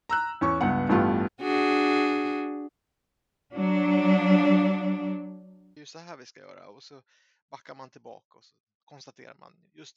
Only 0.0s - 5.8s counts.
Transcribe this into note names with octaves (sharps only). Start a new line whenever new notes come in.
A#5 E6 F#6
E2 C#4 C#6
C#2 G2 B3 F#5
A1 G2 A3 B3 F4 G4
D4 F#4 G#4
F#3 D4